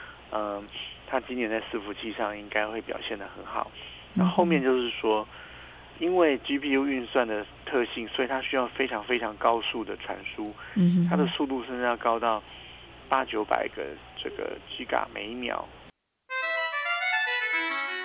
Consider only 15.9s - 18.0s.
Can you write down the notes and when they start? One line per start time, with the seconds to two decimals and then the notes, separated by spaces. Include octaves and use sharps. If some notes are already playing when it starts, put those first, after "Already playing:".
16.30 C5
16.42 E5
16.57 B5
16.73 D5
16.85 F5
17.01 F#5
17.13 A5
17.27 B4
17.41 A4
17.53 E4
17.70 C#4
17.88 F#4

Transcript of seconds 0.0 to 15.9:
嗯，他今年在伺服器上应该会表现的很好。那后面就是说，因为 GPU 运算的特性，所以它需要非常非常高速的传输，它的速度甚至要高到八九百个 这个 Giga 每一秒